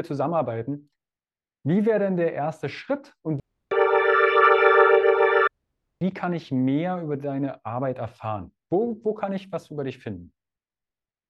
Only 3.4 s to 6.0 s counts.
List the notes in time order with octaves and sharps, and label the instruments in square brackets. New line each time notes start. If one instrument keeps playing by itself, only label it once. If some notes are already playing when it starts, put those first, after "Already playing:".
[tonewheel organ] G4 A4 A#4 D5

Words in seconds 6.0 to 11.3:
wie kann ich mehr über deine Arbeit erfahren? Wo, wo kann ich was über dich finden?